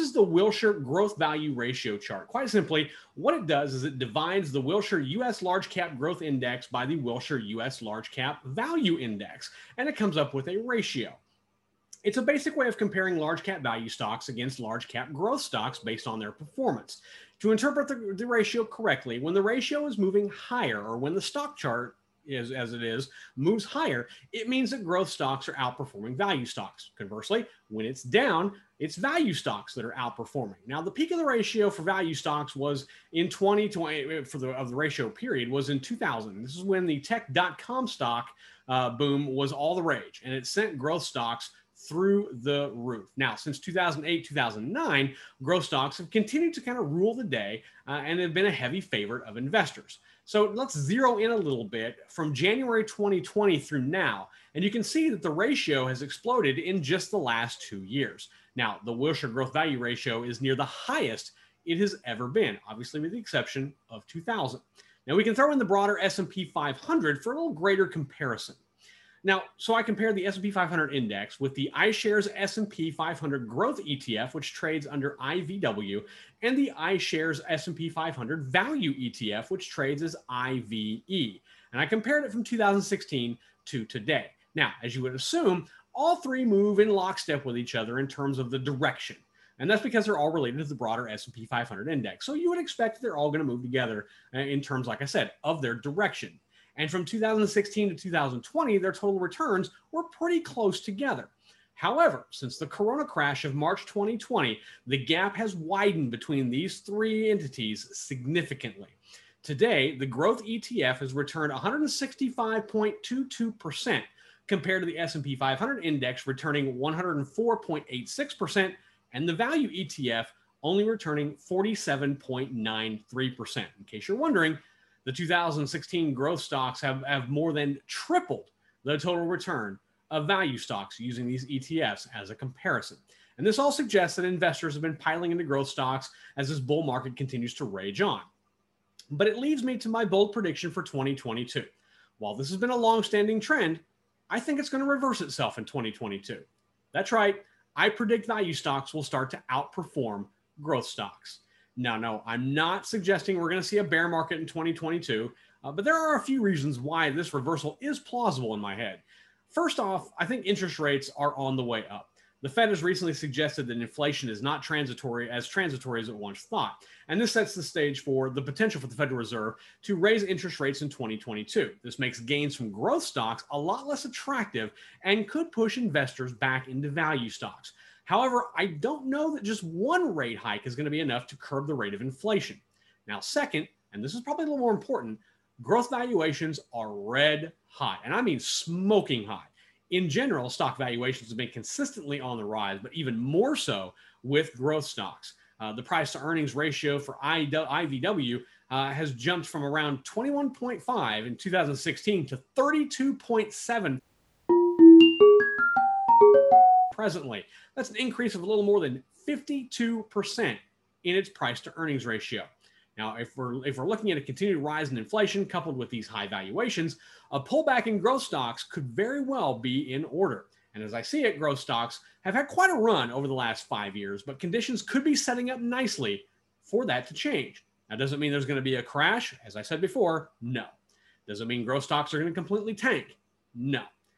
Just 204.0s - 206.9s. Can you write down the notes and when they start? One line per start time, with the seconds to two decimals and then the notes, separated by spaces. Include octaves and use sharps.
204.49 F4
204.79 E4
205.01 F7
205.20 G#4
205.40 G#6
205.58 F6
205.76 G5
206.08 A#5
206.21 G#4
206.34 C#5
206.52 F#5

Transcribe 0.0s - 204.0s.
is the Wilshire Growth Value Ratio chart. Quite simply, what it does is it divides the Wilshire US Large Cap Growth Index by the Wilshire US Large Cap Value Index, and it comes up with a ratio. It's a basic way of comparing large cap value stocks against large cap growth stocks based on their performance. To interpret the, the ratio correctly, when the ratio is moving higher or when the stock chart is as it is moves higher, it means that growth stocks are outperforming value stocks. Conversely, when it's down, it's value stocks that are outperforming. Now, the peak of the ratio for value stocks was in 2020 for the of the ratio period was in 2000. This is when the tech.com stock uh, boom was all the rage, and it sent growth stocks through the roof. Now, since 2008, 2009, growth stocks have continued to kind of rule the day uh, and have been a heavy favorite of investors. So let's zero in a little bit from January 2020 through now. And you can see that the ratio has exploded in just the last two years. Now, the Wilshire growth value ratio is near the highest it has ever been, obviously with the exception of 2000. Now we can throw in the broader S&P 500 for a little greater comparison. Now, so I compare the S&P 500 index with the iShares S&P 500 Growth ETF, which trades under IVW, and the iShares S&P 500 Value ETF, which trades as IVE. And I compared it from 2016 to today. Now, as you would assume, all three move in lockstep with each other in terms of the direction. And that's because they're all related to the broader S&P 500 index. So you would expect they're all going to move together uh, in terms, like I said, of their direction. And from 2016 to 2020, their total returns were pretty close together. However, since the corona crash of March 2020, the gap has widened between these three entities significantly. Today, the growth ETF has returned 165.22% compared to the S&P 500 index returning 104.86% and the value ETF only returning 47.93%. In case you're wondering, the 2016 growth stocks have, have more than tripled the total return of value stocks using these ETFs as a comparison. And this all suggests that investors have been piling into growth stocks as this bull market continues to rage on. But it leads me to my bold prediction for 2022. While this has been a long-standing trend, I think it's going to reverse itself in 2022. That's right. I predict value stocks will start to outperform growth stocks. Now, no, I'm not suggesting we're going to see a bear market in 2022, uh, but there are a few reasons why this reversal is plausible in my head. First off, I think interest rates are on the way up. The Fed has recently suggested that inflation is not transitory as transitory as it once thought. And this sets the stage for the potential for the Federal Reserve to raise interest rates in 2022. This makes gains from growth stocks a lot less attractive and could push investors back into value stocks. However, I don't know that just one rate hike is going to be enough to curb the rate of inflation. Now, second, and this is probably a little more important, growth valuations are red hot, and I mean smoking hot. In general, stock valuations have been consistently on the rise, but even more so with growth stocks. Uh, the price to earnings ratio for IVW uh, has jumped from around 21.5 in 2016 to 32.7